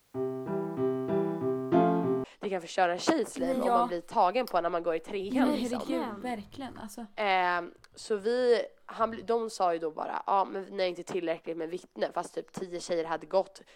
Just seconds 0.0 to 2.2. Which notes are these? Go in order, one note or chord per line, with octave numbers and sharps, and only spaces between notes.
C3
E3 G3
C3
E3 G3
C3
F3 A3 C#4 F4
C3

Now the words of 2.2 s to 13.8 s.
det kan förstöra en tjejs liv om Ja. man blir tagen på när man går i trean nej liksom. herregud, verkligen alltså. Ehm, så vi, han, de sa ju då bara, ja men ni är inte tillräckligt med vittnen fast typ tio tjejer hade gått.